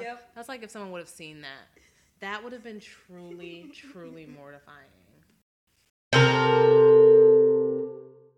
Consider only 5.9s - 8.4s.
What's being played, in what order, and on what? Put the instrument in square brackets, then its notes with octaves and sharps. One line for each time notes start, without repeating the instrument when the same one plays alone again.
[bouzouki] C3 A4 A#4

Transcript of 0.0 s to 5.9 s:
Yep. That's like if someone would have seen that. That would have been truly, truly mortifying.